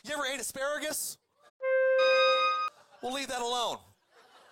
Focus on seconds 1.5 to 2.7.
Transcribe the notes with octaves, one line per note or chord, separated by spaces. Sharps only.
C5
D#6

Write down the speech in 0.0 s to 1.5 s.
You ever ate asparagus?